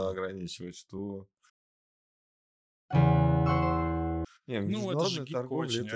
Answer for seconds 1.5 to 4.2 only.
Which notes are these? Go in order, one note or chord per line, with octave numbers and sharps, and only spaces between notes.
E2 C#3 F#5
C5 F#5 C6 C#6 E6
C5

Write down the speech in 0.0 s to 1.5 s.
наограничивать, что...